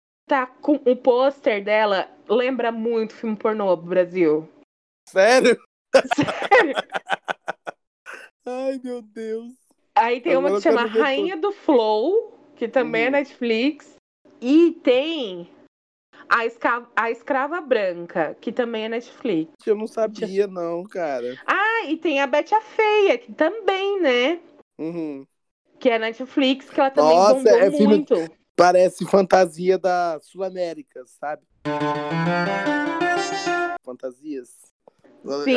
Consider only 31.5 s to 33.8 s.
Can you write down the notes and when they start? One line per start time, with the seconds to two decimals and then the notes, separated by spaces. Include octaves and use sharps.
31.65 D3
31.80 D3
31.95 D3
32.10 E3
32.26 F3
32.46 G3
32.66 D4
32.86 E4
33.01 F4
33.16 G4
33.32 G4
33.46 F4